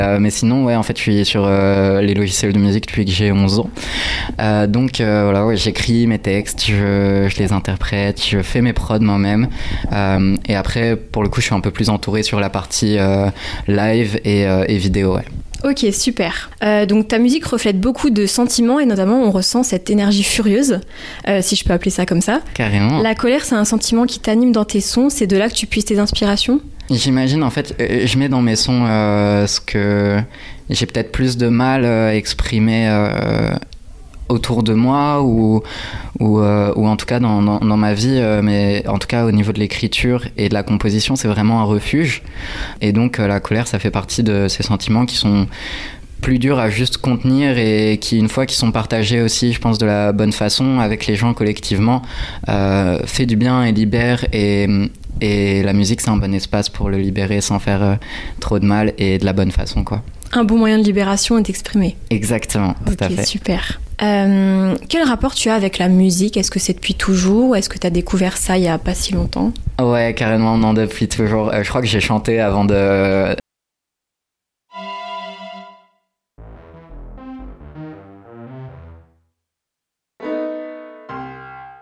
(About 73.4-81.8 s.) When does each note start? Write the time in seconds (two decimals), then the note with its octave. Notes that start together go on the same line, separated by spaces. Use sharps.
74.71 G3 E5 F5 B5
76.38 A1
76.56 E2
76.74 E3
76.89 E1
77.18 C4
77.39 G1
77.60 D2
77.75 D#3
77.93 G2
78.25 A#2
78.46 C3
78.68 E2
80.20 A3 B3 D#4
81.09 C2 C6